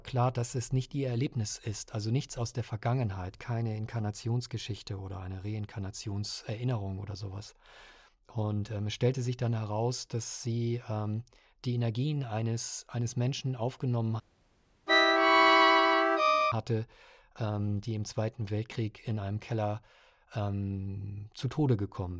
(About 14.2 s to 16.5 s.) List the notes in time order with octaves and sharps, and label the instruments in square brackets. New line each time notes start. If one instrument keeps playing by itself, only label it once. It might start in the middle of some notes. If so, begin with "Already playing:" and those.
[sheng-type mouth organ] E4 G4 [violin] D#5 B6
[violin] B5 C#6
[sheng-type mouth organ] D#5 [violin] D6 D#6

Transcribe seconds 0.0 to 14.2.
klar, dass es nicht ihr Erlebnis ist, also nichts aus der Vergangenheit, keine Inkarnationsgeschichte oder eine Reinkarnationserinnerung oder sowas. Und ähm, es stellte sich dann heraus, dass sie ähm, die Energien eines, eines Menschen aufgenommen